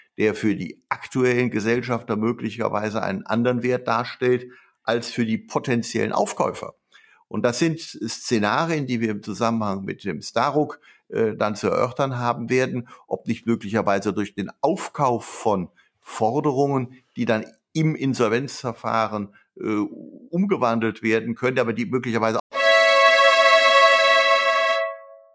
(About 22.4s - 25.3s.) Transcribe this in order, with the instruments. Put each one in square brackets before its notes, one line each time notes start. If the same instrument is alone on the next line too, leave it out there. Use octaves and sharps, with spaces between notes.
[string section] C#5 E5